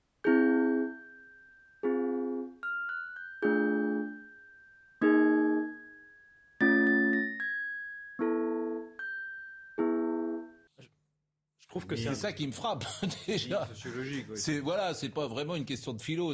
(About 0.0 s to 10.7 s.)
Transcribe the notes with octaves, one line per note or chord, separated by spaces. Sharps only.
C4 E4 G#4 G6
C4 F4 G#4
F6
F#6
G6
A3 D4 F4 G#4 G6
A#3 D#4 G#4 G#6
A3 C#4 F4 A6
A6
A#6
G#6
B3 E4 A4
G6
B3 E4 G#4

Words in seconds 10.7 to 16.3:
Trouve que C'est un- ça qui me frappe déjà. Sociologique, oui. C'est voilà, c'est pas vraiment une question de philo.